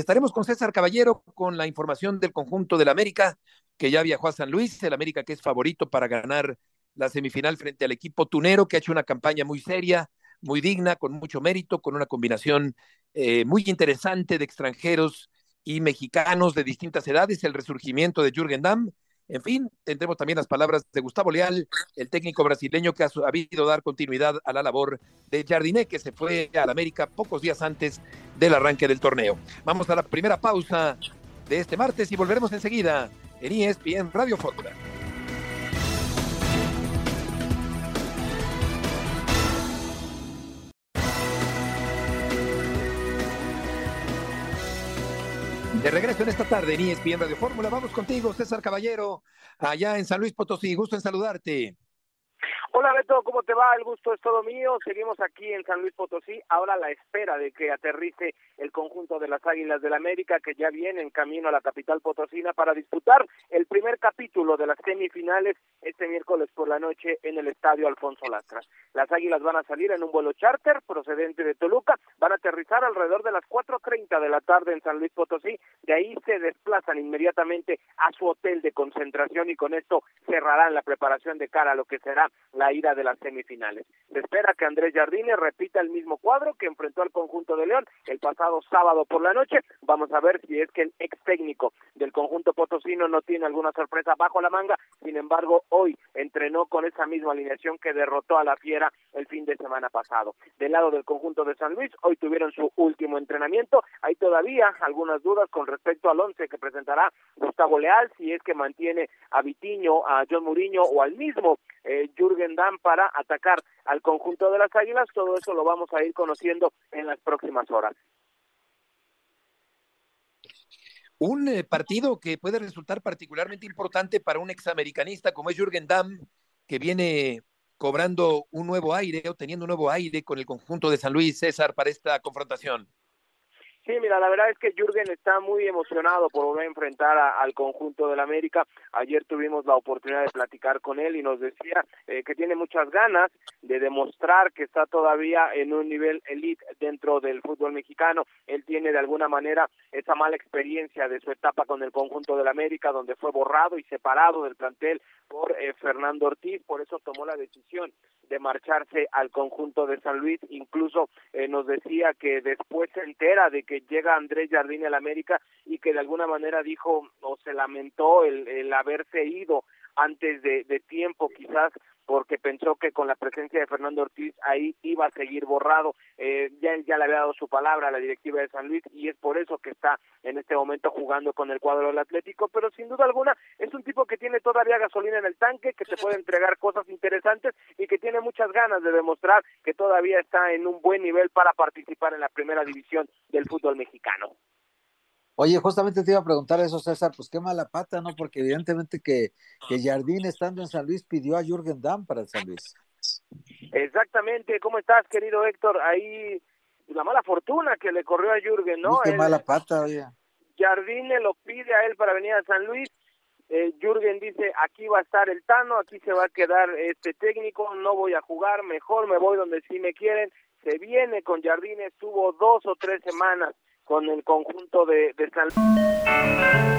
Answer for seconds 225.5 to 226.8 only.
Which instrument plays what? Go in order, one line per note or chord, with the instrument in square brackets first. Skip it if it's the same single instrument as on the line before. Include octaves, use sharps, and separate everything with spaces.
[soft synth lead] A3
D#5
[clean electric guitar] D4 F#4 A4
D2 A2
F#3 C5
[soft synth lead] C#3 [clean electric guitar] A3